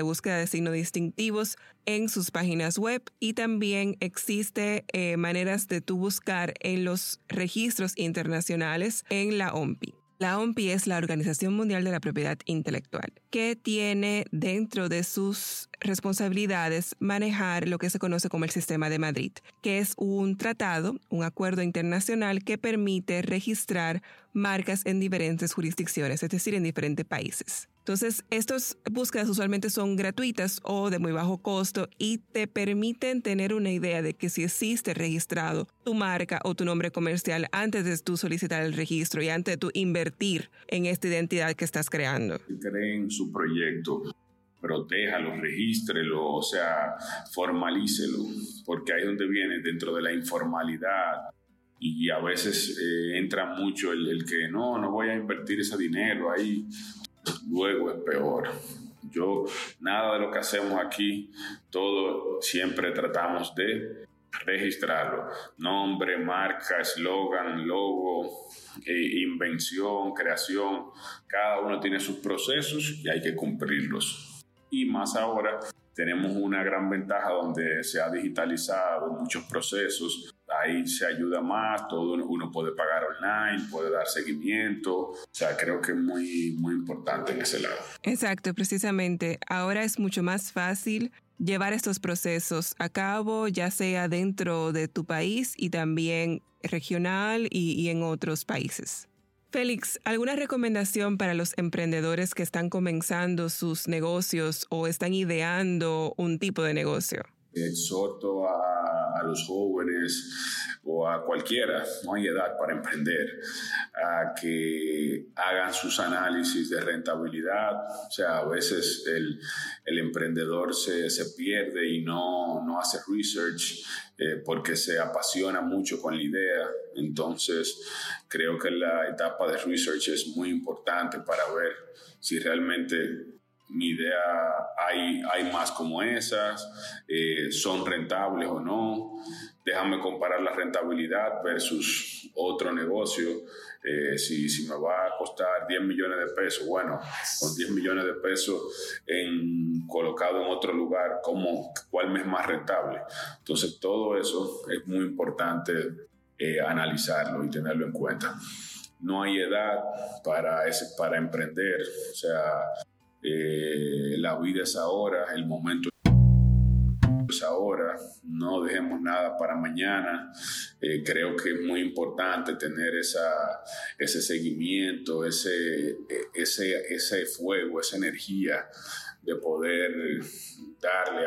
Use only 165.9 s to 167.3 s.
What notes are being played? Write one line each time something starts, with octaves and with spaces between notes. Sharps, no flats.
B1
C3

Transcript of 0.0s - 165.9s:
búsqueda de signos distintivos en sus páginas web y también existe eh, maneras de tú buscar en los registros internacionales en la OMPI. La OMPI es la Organización Mundial de la Propiedad Intelectual, que tiene dentro de sus responsabilidades manejar lo que se conoce como el Sistema de Madrid, que es un tratado, un acuerdo internacional que permite registrar marcas en diferentes jurisdicciones, es decir, en diferentes países. Entonces, estas búsquedas usualmente son gratuitas o de muy bajo costo y te permiten tener una idea de que si existe registrado tu marca o tu nombre comercial antes de tú solicitar el registro y antes de tú invertir en esta identidad que estás creando. Creen su proyecto, protéjalo, regístrelo, o sea, formalícelo, porque ahí es donde viene dentro de la informalidad y a veces eh, entra mucho el, el, que no, no voy a invertir ese dinero ahí luego es peor. Yo, nada de lo que hacemos aquí, todo siempre tratamos de registrarlo. Nombre, marca, eslogan, logo, eh, invención, creación. Cada uno tiene sus procesos y hay que cumplirlos. Y más ahora tenemos una gran ventaja donde se ha digitalizado muchos procesos, ahí se ayuda más, todo uno puede pagar online, puede dar seguimiento, o sea, creo que es muy, muy importante en ese lado. Exacto, precisamente, ahora es mucho más fácil llevar estos procesos a cabo, ya sea dentro de tu país y también regional y, y en otros países. Félix, ¿alguna recomendación para los emprendedores que están comenzando sus negocios o están ideando un tipo de negocio? exhorto a, a, los jóvenes o a cualquiera, no hay edad para emprender, a que hagan sus análisis de rentabilidad. O sea, a veces el, el emprendedor se, se, pierde y no, no hace research eh, porque se apasiona mucho con la idea. Entonces, creo que la etapa de research es muy importante para ver si realmente mi idea, hay, hay más como esas, eh, son rentables o no. Déjame comparar la rentabilidad versus otro negocio. Eh, si, si, me va a costar 10 millones de pesos, bueno, con 10 millones de pesos en, colocado en otro lugar, ¿cómo, ¿cuál me es más rentable? Entonces, todo eso es muy importante eh, analizarlo y tenerlo en cuenta. No hay edad para, ese, para emprender, o sea, eh, la vida es ahora, el momento